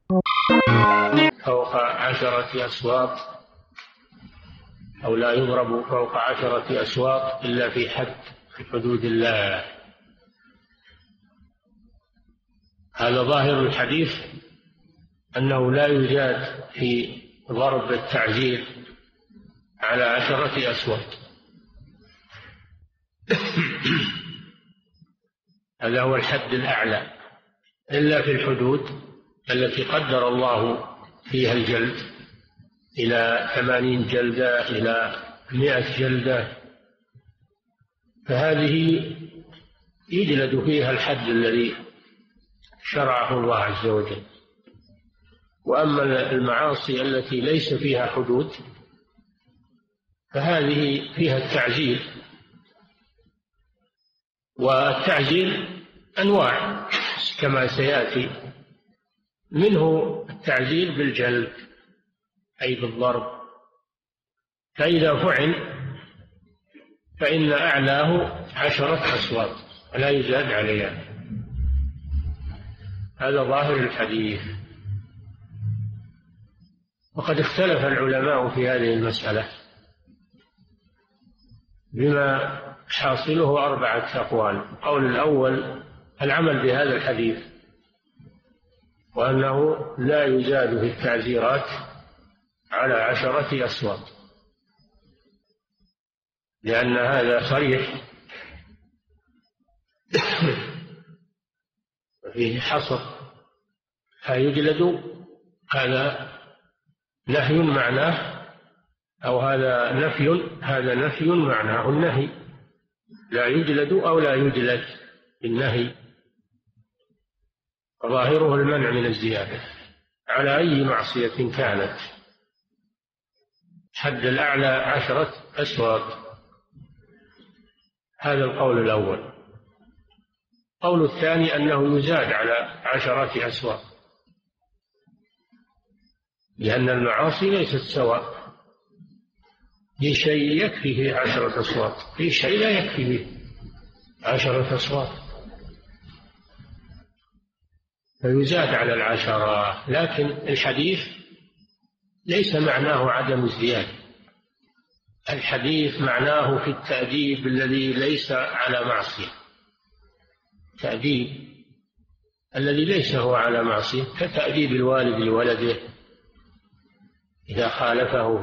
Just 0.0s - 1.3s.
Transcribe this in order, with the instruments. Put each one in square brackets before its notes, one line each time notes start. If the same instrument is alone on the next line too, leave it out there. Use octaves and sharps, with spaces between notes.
[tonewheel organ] F#3
C6 D6 D#6
[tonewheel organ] A#3 D#4 [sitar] C5
[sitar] G2 G#3 [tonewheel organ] A#2 C#6
[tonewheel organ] F5
[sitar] D3 D#4 [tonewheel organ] D4